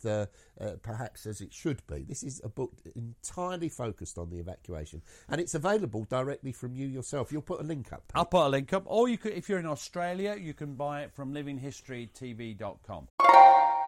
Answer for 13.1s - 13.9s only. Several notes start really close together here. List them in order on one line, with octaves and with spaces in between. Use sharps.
C#6 F5 A#5 G5